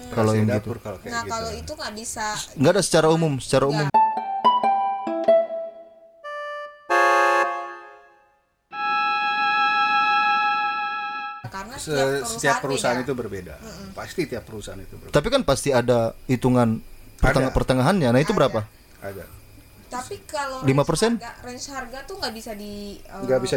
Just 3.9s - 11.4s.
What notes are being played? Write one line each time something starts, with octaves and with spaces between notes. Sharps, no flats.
A5
G5
B5
G5
E4
E5
D5
F4 G#4 C5 C#5 G#5 A5
G#5 E6